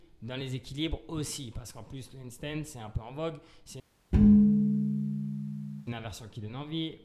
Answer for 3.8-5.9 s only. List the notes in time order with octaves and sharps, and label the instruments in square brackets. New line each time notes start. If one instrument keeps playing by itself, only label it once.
[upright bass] D3 G#3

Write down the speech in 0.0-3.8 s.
dans les équilibres aussi, parce qu'en plus, le handstand, c'est un peu en vogue, c'est